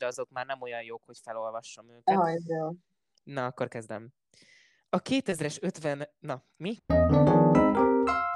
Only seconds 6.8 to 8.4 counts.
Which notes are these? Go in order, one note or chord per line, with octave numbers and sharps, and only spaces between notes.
E2 C#4 D#5
D3 E3 B3 C4 D4 D5
D#3 F3 B3 D4 G#4 C#5
G#3 C4 D#4 B5 E6
C4 G4 A#4
F5 C6 E6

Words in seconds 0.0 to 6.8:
azok már nem olyan jók, hogy felolvassam őket. Aha, jó. Na, akkor kezdem. A 2000-es 50, na, mi?